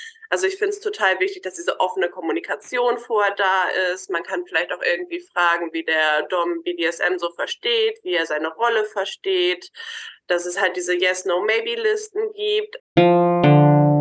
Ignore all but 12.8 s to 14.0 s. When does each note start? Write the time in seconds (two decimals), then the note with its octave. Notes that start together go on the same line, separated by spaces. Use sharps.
12.97 F3
13.44 D3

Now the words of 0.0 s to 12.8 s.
Also ich finde es total wichtig, dass diese offene Kommunikation vorher da ist. Man kann vielleicht auch irgendwie fragen, wie der Dom BDSM so versteht, wie er seine Rolle versteht dass es halt diese Yes-No-Maybe-Listen gibt.